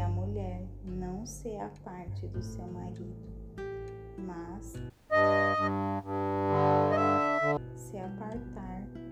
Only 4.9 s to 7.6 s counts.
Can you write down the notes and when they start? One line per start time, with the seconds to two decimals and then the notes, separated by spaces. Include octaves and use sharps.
5.11 G2 D#5
5.57 G2
6.03 G2
6.50 D3
6.91 D#5
6.96 D3 E5
7.42 D3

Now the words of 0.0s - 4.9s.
a mulher não se aparte do seu marido mas